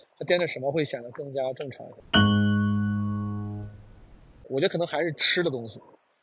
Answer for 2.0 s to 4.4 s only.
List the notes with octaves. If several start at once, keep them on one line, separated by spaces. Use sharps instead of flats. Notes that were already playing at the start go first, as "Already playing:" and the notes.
G#2 C#6 F#6 F#7 G7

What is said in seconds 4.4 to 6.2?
我觉得可能还是吃的东西，